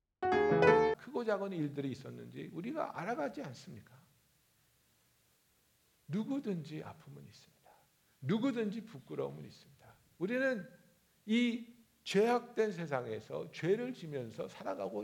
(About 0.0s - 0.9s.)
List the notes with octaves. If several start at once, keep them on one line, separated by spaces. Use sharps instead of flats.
F#4
D#2 G#4
C#3 E3
B4
D#2 A4